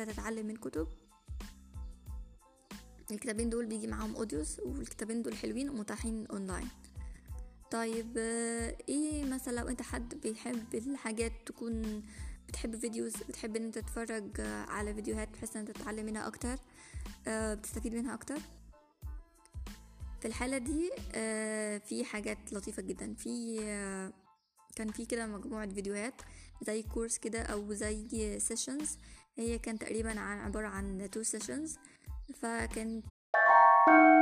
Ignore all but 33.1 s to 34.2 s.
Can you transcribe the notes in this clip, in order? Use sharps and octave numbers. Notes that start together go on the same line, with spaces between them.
E5 F5 G#5 C#6 G6 A6
F5 G5 A#5 C6 C#6
D#4 E5 F#5 F6 G6 C#7